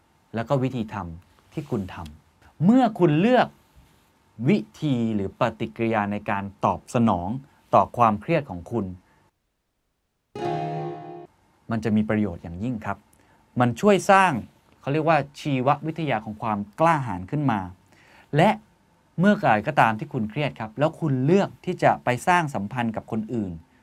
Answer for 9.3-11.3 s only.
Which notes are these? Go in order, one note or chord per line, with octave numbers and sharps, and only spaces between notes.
D#3 E3 F4 G#4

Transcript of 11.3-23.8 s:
มันจะมีประโยชน์อย่างยิ่งครับมันช่วยสร้างเขาเรียกว่าชีววิทยาของความกล้าหาญขึ้นมาและเมื่อไหร่ก็ตามที่คุณเครียดครับ แล้วคุณเลือกที่จะไปสร้างสัมพันธ์กับคนอื่น